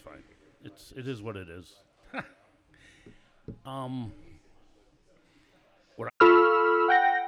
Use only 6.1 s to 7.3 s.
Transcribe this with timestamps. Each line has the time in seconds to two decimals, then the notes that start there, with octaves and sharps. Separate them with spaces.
6.20 F4 A4 B5 C#6 E6 F6
6.88 F#5 G5 A#6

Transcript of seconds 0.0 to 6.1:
fine. It's it is what it is. um, what